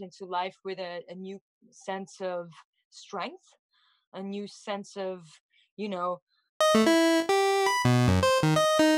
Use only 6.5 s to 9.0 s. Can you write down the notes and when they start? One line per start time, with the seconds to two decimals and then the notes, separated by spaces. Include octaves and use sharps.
6.61 D#5
6.75 A3
6.87 E4
7.29 G4
7.66 B5
7.85 B2
8.08 F#2
8.23 C5
8.43 D#3
8.56 D#5
8.79 D#4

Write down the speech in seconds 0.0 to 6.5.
into life with a, a new sense of strength a new sense of you know